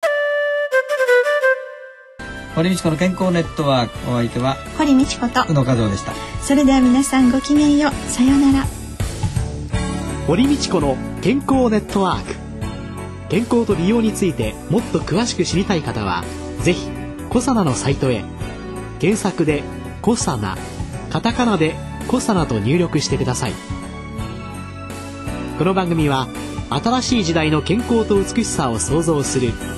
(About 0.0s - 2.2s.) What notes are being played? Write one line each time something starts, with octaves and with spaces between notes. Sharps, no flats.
E5
D5
C5
D5
C5
B4
D5
C5